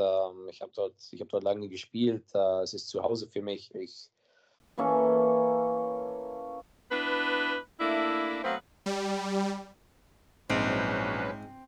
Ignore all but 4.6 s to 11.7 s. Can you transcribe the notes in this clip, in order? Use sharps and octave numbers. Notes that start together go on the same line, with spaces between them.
E3 A#3 C#4 A4
B3 D4 E4 B4
A3 A#3 D4 E4
F#3 A3 B3 C4 B4 F5
G3
A#1 G#2 F#3 C4 C#4 B4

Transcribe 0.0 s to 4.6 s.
Ähm, ich habe dort, hab dort lange gespielt. Äh, es ist zu Hause für mich. Ich,